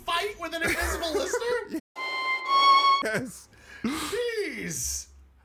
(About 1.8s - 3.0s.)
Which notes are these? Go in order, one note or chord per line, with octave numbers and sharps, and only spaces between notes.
C6
C#6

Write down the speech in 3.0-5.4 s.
Yes. Jeez.